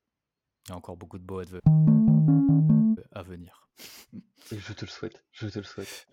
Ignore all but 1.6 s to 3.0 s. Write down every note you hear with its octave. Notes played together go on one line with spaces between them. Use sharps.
D#3
A3
D#3
C#4
D#3
A3